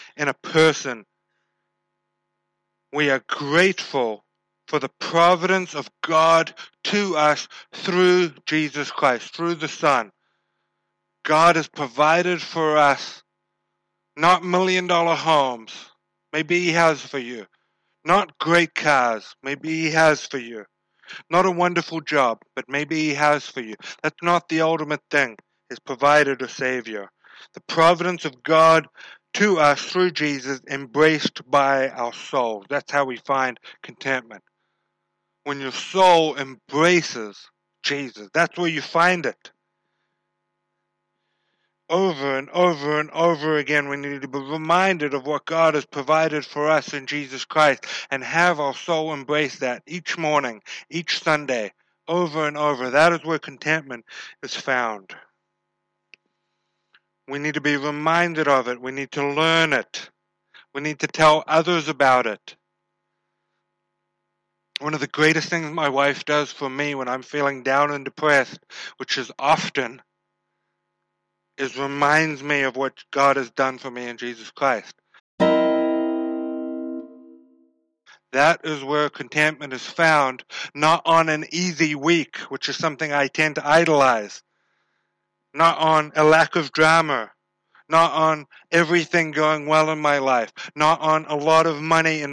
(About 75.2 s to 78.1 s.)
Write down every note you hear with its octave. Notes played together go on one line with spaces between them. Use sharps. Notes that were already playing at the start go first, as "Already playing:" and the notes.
C4 E4 A#4 D#5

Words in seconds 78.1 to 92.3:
That is where contentment is found, not on an easy week, which is something I tend to idolize. not on a lack of drama, not on everything going well in my life, not on a lot of money in